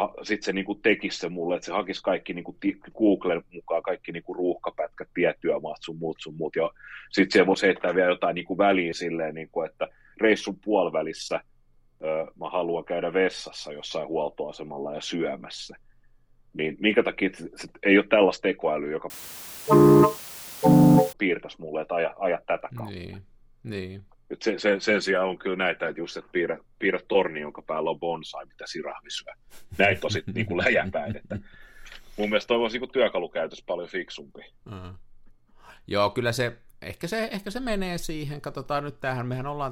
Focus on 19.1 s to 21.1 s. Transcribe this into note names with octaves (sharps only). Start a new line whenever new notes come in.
D3 G#3 D4 F4 G#4
D3 F3 B3 D4